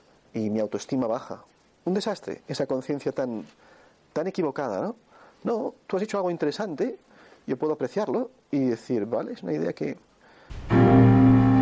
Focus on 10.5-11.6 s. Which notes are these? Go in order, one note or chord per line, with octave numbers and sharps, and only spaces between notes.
A#1 A#2 G3 A#3 C4